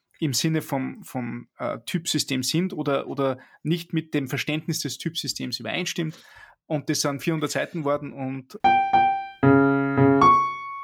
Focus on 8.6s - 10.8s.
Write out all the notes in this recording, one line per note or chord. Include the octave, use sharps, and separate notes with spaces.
G5
G5
C#3
C#3
C#6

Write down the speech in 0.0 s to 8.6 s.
im Sinne vom, vom äh, Typsystem sind oder, oder nicht mit dem Verständnis des Typsystems übereinstimmt. Und das sind 400 Seiten worden und